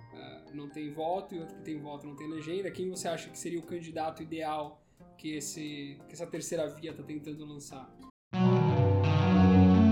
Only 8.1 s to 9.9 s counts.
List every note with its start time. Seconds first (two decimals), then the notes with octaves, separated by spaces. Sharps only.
8.34 B2 F#3
8.46 G3
8.57 D#3
8.68 G2 C3
9.04 D#3
9.21 F#3
9.33 G2
9.39 F#2
9.74 A3